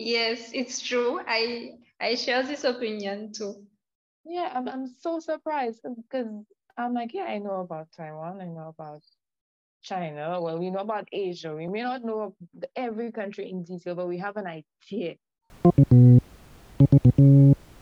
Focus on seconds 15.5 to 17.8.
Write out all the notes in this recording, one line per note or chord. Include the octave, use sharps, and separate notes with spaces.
F3
C#3
B2
C#3
C#3
B2
C#3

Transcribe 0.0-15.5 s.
Yes, it's true. I I share this opinion too. Yeah, I'm I'm so surprised because I'm like, yeah, I know about Taiwan, I know about China. Well, we know about Asia. We may not know every country in detail, but we have an idea.